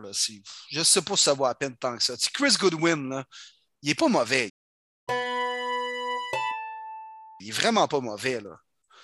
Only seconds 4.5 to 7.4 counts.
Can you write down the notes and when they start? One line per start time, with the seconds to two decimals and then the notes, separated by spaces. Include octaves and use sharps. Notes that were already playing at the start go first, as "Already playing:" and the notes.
5.09 B3 B5
6.33 A5